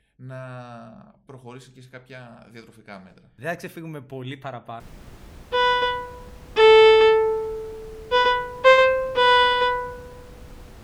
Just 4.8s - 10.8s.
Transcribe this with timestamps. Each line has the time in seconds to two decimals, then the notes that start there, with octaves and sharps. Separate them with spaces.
5.53 B4
6.57 A4
8.12 B4
8.64 C5
9.16 B4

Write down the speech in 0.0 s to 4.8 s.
να προχωρήσει και σε κάποια διατροφικά μέτρα. Δεν θα ξεφύγουμε πολύ παραπάνω.